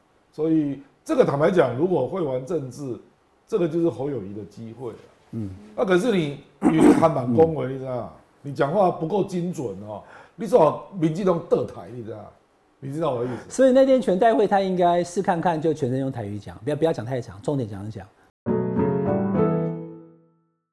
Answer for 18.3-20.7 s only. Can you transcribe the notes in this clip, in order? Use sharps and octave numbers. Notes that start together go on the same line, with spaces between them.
B2 F#3 A3
C#3 F#3 A3
A2 G3 D4 F#4
E3 B3 E4 A4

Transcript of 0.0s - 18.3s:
所以这个坦白讲，如果会玩政治，这个就是侯友谊的机会了。嗯，那、可是你你还蛮恭维，你知道吗？你讲话不够精准哦，你说民进党得台，你知道？你知道我的意思？所以那天全代会他应该试看看，就全程用台语讲，不要不要讲太长，重点讲一讲，